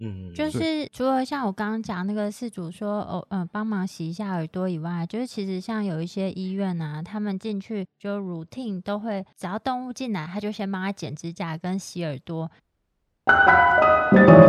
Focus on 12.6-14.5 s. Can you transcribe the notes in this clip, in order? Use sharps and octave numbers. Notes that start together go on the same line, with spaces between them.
G5 F#6
F5 F#5 B5 F#6 B6
D#5 D#6
G3 C5 A6
G#2 E3 F3 C#5 D5 D#6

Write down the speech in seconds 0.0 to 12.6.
就是除了像我刚刚讲那个事主说哦，嗯，帮忙洗一下耳朵以外，就是其实像有一些医院啊，他们进去就 routine 都会，只要动物进来，他就先帮他剪指甲跟洗耳朵。